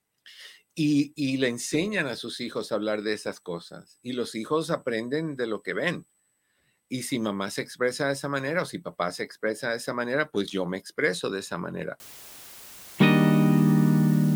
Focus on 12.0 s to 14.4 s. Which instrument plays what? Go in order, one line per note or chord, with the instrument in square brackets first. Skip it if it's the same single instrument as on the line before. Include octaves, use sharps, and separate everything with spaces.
[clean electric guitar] D#3 G3 A#3 D4 F#4 D#5